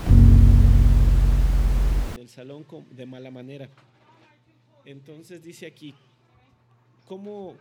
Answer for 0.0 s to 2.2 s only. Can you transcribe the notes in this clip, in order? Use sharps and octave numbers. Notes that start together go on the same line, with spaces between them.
F#1 C2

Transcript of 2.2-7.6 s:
el salón de mala manera. Entonces dice aquí, ¿cómo,